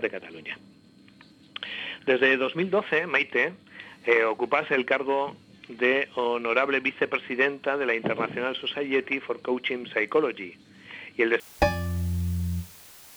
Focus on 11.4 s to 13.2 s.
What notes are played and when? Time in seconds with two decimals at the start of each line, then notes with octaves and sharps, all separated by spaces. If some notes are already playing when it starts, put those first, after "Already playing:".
11.62 F2 D5 G#5